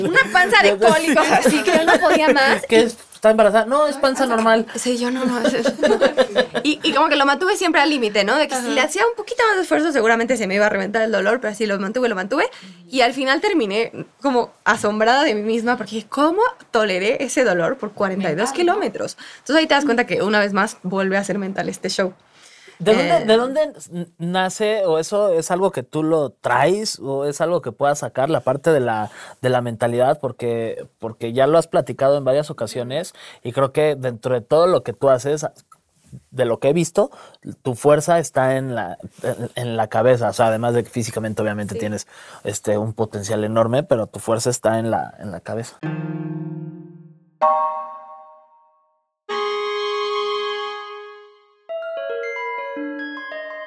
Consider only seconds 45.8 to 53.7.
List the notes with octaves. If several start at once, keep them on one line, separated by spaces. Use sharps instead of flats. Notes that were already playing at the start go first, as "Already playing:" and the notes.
D#3 F3
D#5 G5 A#5 C#6
G#4 C6 C#6
E5
F6
C#5
A#4
C7
B5
C#5
D4
G#6
C6
D#5
C6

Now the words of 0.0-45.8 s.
Una panza de cólicos así que yo no podía más. ¿Qué es? ¿Está embarazada? No, es panza normal. Sí, yo no, no. Y, y como que lo mantuve siempre al límite, ¿no? De que si le hacía un poquito más de esfuerzo, seguramente se me iba a reventar el dolor, pero así lo mantuve, lo mantuve. Y al final terminé como asombrada de mí misma porque dije, ¿cómo toleré ese dolor por 42 kilómetros? Entonces ahí te das cuenta que una vez más vuelve a ser mental este show. ¿De Eh. dónde, ¿De dónde nace o eso es algo que tú lo traes o es algo que puedas sacar la parte de la, de la mentalidad? Porque, porque ya lo has platicado en varias ocasiones y creo que dentro de todo lo que tú haces, de lo que he visto, tu fuerza está en la, en, en la cabeza. O sea, además de que físicamente obviamente tienes este, un potencial enorme, pero tu fuerza está en la, en la cabeza.